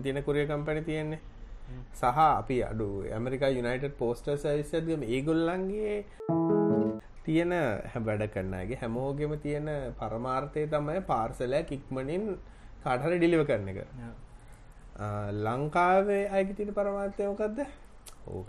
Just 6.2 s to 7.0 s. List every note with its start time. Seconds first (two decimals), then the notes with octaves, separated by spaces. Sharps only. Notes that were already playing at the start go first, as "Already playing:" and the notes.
Already playing: A4
6.29 E3
6.49 G#3
6.70 A2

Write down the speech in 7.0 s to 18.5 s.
තියෙන වැඩ කරන අයගේ හැමෝගෙම තියෙන පරමාර්ථය තමයි පාර්සලයක් ඉක්මනින් කාට හරි ඩිලිවර් කරන එක. ලංකාවේ අයගේ තියෙන පරමාර්ථය මොකද්ද? ඕක